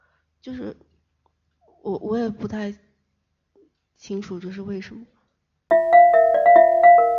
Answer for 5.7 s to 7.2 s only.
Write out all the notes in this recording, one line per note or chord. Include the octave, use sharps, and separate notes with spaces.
F4 E5
F5
A#4 E5
D5
F5
F4 E5
F5
A#4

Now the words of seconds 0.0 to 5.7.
就是我我也不太清楚这是为什么。